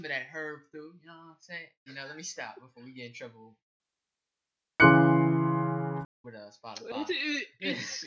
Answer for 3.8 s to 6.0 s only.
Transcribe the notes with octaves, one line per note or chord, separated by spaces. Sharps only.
C#3 E3 C6 D6 F#6 C#7